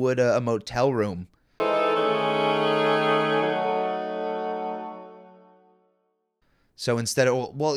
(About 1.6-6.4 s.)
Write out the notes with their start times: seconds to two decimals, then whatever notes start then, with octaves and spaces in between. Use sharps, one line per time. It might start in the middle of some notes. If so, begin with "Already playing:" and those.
Already playing: E3 G#3 D#4 A4 C5
1.95 D#3 A3 C#4 G#4
3.41 F#3 A3 D#4 F#4 A4